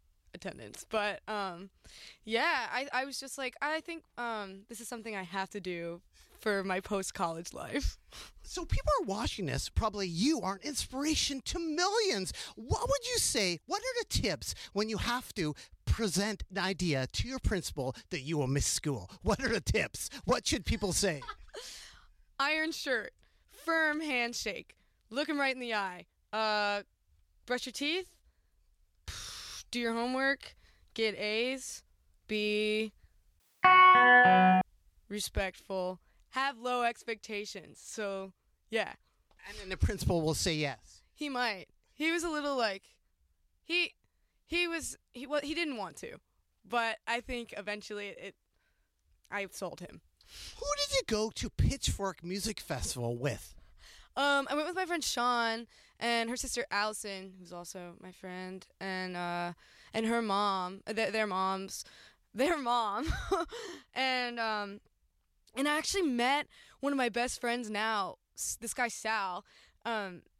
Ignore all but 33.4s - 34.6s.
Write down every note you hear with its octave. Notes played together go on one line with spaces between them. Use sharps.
F#4
B3
F#3